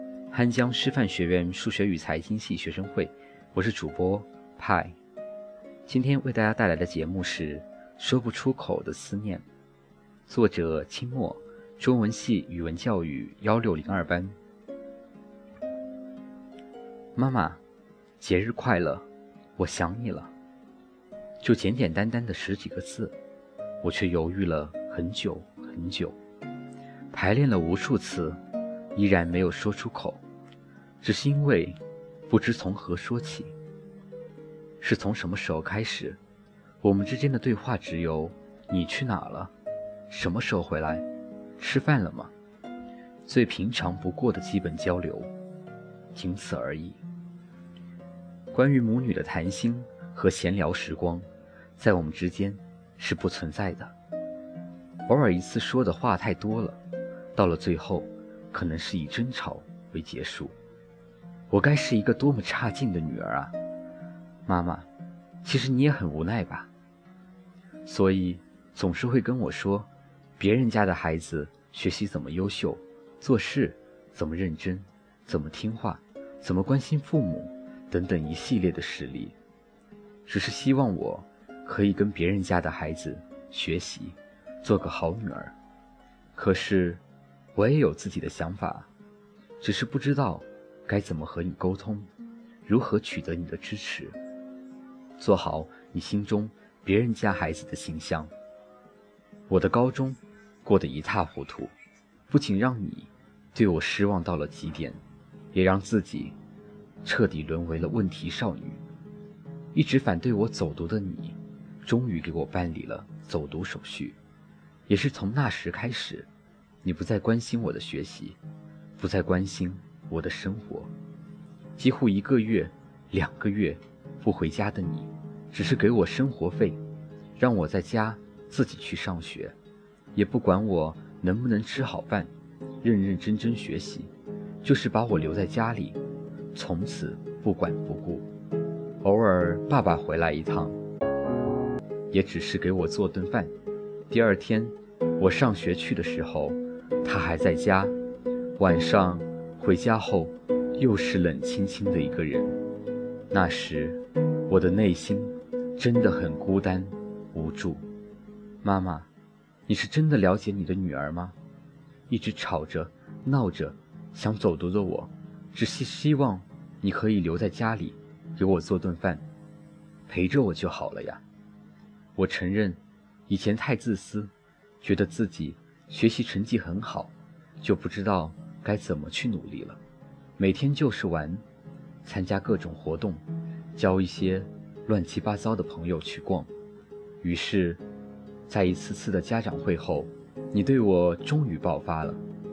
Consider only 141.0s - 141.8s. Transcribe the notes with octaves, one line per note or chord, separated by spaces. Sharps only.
C#2 C#5
B2 G#3
C#2